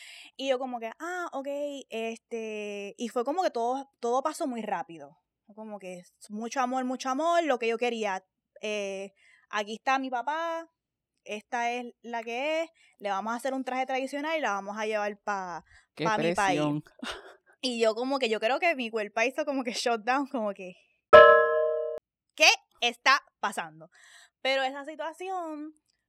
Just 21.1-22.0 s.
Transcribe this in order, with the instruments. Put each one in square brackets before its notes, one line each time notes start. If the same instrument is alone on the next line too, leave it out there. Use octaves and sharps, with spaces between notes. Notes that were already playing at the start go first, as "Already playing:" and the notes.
[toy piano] A#4 D5 D#5 C6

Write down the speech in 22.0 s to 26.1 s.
¿qué está pasando? Pero esa situación,